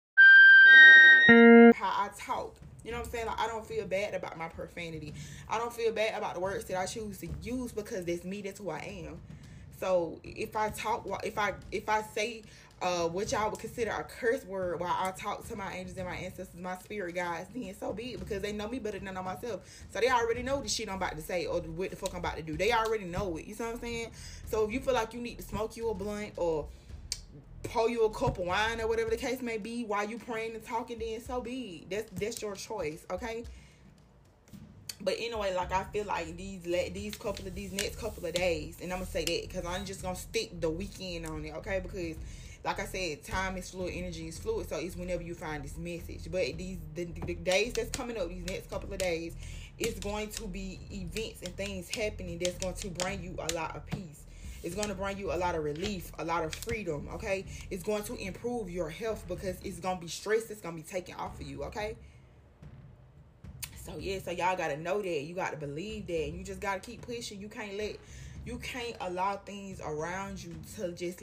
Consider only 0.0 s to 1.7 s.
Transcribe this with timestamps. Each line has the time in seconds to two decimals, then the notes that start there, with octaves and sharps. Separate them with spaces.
0.18 G6
0.69 A#6
1.29 A#3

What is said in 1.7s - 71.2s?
how I talk. You know what I'm saying? Like I don't feel bad about my profanity. I don't feel bad about the words that I choose to use because that's me. That's who I am. So if I talk, if I if I say uh, what y'all would consider a curse word while I talk to my angels and my ancestors, my spirit guides, then so be it because they know me better than I know myself. So they already know the shit I'm about to say or what the fuck I'm about to do. They already know it. You see what I'm saying? So if you feel like you need to smoke you a blunt or pour you a cup of wine or whatever the case may be while you praying and talking, then so be. That's that's your choice, okay? But anyway, like I feel like these let these couple of these next couple of days, and I'm gonna say that because I'm just gonna stick the weekend on it, okay? Because like I said, time is fluid, energy is fluid, so it's whenever you find this message. But these the, the days that's coming up, these next couple of days, it's going to be events and things happening that's going to bring you a lot of peace it's going to bring you a lot of relief, a lot of freedom, okay? It's going to improve your health because it's going to be stress that's going to be taken off of you, okay? So yeah, so y'all gotta know that. You gotta believe that. And you just gotta keep pushing. You can't let you can't allow things around you to just